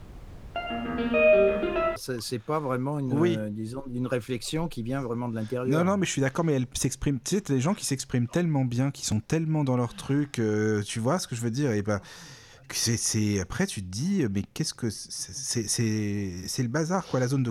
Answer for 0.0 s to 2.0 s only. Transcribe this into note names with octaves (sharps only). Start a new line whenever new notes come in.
F5
A#2
E2
A#3
D#5
G3
C#2
F4
E5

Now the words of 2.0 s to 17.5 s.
C'est pas vraiment une, euh, disons, une réflexion qui vient vraiment de l'intérieur. Non, non, mais je suis d'accord. Mais elles s'expriment. Tu sais, les gens qui s'expriment tellement bien, qui sont tellement dans leur truc. Euh, tu vois ce que je veux dire? Et ben. c'est après tu te dis mais qu'est-ce que c'est le bazar quoi la zone de